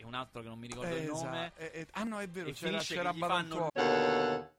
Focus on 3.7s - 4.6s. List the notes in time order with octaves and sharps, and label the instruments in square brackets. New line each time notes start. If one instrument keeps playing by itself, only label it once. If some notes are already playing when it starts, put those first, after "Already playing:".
[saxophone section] D#2 B2 D3 A4 C#5 F#5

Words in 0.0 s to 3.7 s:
un altro che non mi ricordo Eh, il nome. esatto. Eh, ah no, è vero, E c'era, c'era che gli fanno